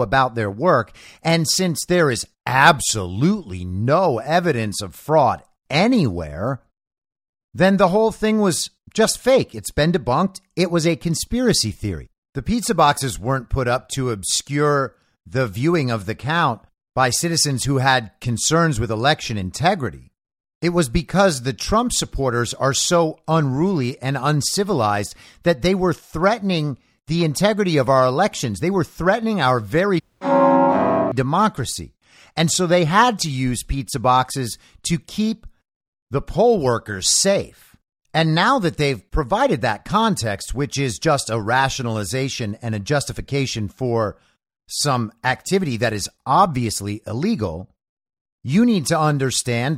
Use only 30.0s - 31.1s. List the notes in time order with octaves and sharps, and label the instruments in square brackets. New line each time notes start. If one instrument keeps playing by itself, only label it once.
[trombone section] E3 F#3 C#4 [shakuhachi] C4
[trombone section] E2 G2 B2 [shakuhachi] E5